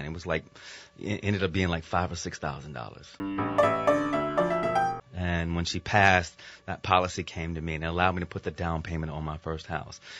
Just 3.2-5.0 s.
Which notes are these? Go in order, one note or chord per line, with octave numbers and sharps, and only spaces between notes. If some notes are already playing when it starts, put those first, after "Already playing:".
Already playing: G2
A1
D5
A1 E5
D3 D5
D2 E5
F3 D5
E5
E1 E5
G5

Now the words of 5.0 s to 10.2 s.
And when she passed, that policy came to me and it allowed me to put the down payment on my first house.